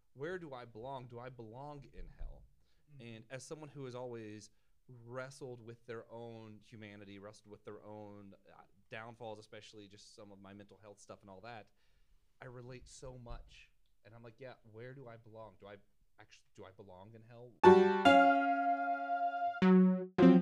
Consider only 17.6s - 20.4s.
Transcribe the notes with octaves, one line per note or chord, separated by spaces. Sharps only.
G3 F#4 A5
C#4 F5
F#3
F3 F#3 C4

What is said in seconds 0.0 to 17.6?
where do I belong? Do I belong in hell? And as someone who has always wrestled with their own humanity, wrestled with their own uh, downfalls, especially just some of my mental health stuff and all that, I relate so much. And I'm like, yeah, where do I belong? Do I actually do I belong in hell?